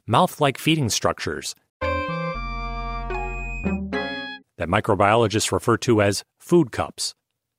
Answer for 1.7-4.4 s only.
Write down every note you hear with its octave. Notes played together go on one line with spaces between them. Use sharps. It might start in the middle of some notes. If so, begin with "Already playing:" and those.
E2 D4 C5 C#5 D7
E3 D6
F1 A#3
F#4 G#5 D#7
D#2 F#3 G3
C#3 C4 G#4 G#5 B6